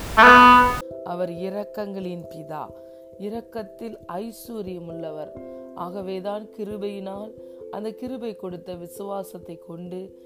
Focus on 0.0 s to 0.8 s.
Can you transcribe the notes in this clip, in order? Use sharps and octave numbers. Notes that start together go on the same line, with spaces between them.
A3
B3